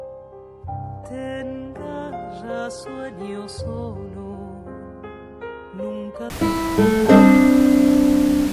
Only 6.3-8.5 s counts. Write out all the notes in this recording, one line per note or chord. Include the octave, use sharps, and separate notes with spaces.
E4
A3
G3 C4 D4 C5 D#5 E5